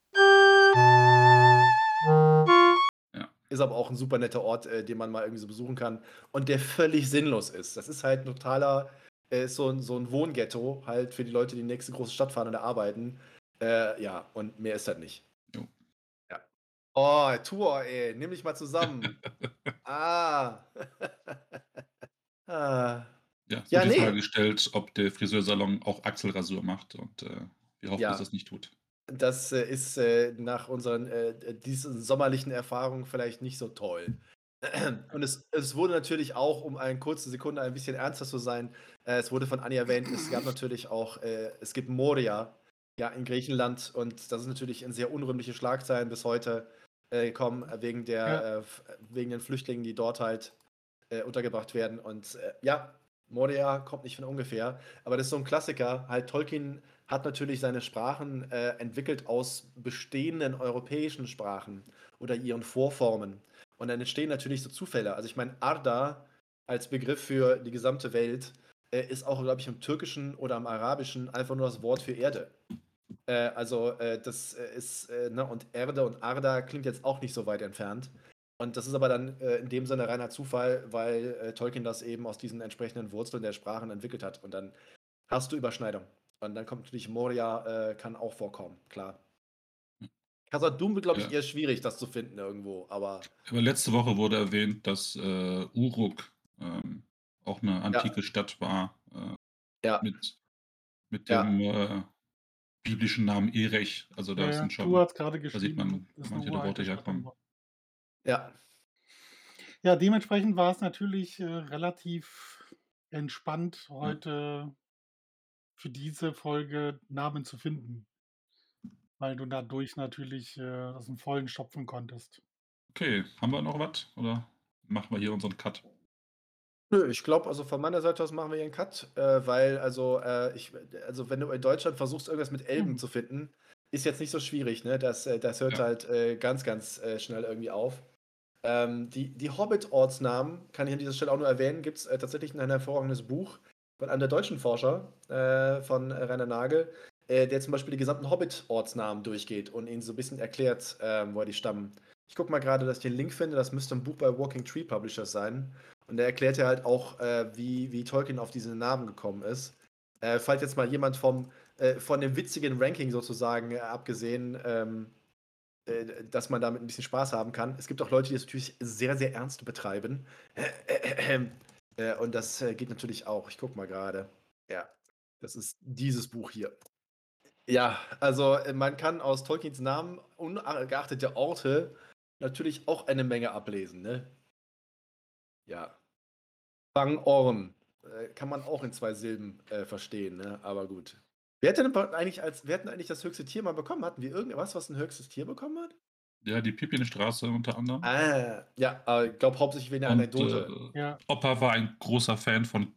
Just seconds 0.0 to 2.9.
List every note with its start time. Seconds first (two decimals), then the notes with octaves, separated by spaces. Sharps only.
0.15 G4 G6
0.75 B2 A5
2.03 D#3
2.47 F4 C#6